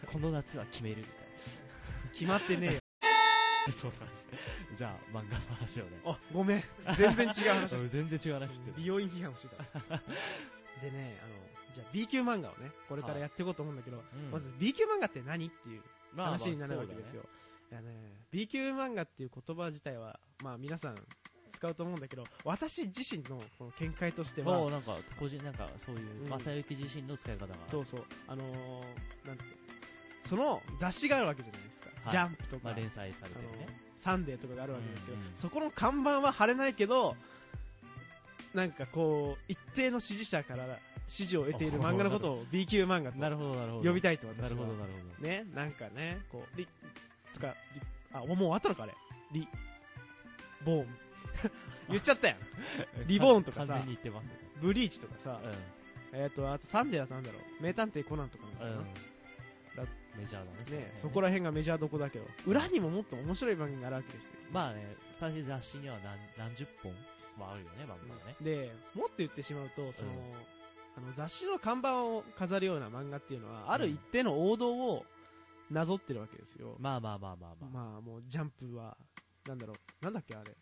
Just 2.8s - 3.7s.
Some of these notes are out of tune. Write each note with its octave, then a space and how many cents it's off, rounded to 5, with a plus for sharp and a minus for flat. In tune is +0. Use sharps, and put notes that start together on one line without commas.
A4 +0 A#5 -35